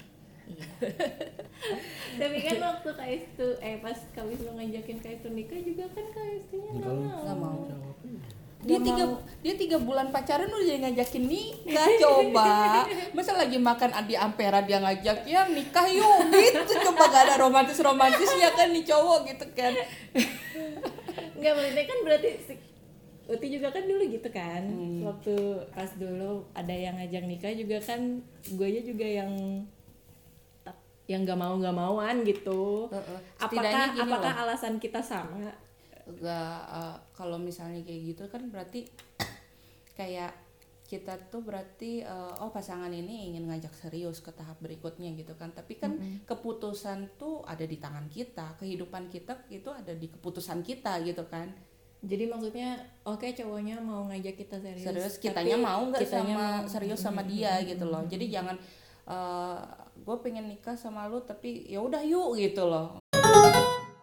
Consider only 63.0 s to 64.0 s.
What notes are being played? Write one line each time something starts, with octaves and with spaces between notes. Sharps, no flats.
C#5
A4
G#4
F5
B4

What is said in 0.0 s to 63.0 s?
Iya. Tapi kan waktu Kak Estu, eh pas Kak Wisnu ngajakin Kak Estu nikah juga kan Kak Estunya Ya, nggak kalau mau. nggak mau. dia tiga mau. dia tiga bulan pacaran udah jadi ngajakin nikah coba. Masa lagi makan adi ampera dia ngajak ya nikah yuk gitu coba gak ada romantis romantisnya kan nih cowok gitu kan. Enggak maksudnya kan berarti si- Uti juga kan dulu gitu kan. Hmm. Waktu pas dulu ada yang ngajak nikah juga kan Gue juga yang yang nggak mau nggak mauan gitu. Apakah Setidaknya gini apakah loh. alasan kita sama? Gak, eh, kalau misalnya kayak gitu kan berarti kayak kita tuh berarti eh, oh pasangan ini ingin ngajak serius ke tahap berikutnya gitu kan. Tapi kan keputusan tuh ada di tangan kita kehidupan kita itu ada di keputusan kita gitu kan jadi maksudnya oke cowoknya mau ngajak kita serius serius tapi kitanya mau nggak sama mau. serius sama dia gitu loh. Jadi jangan gue pengen nikah sama lu tapi ya udah yuk gitu loh.